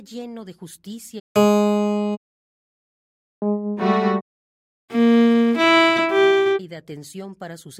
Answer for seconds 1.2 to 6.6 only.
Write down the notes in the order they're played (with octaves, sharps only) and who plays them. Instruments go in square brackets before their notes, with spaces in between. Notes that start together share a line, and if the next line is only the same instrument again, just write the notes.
[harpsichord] G#3
[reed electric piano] G#3
[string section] G3 A3 F#4
[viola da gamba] A#3
E4
G4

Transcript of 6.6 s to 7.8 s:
y de atención para sus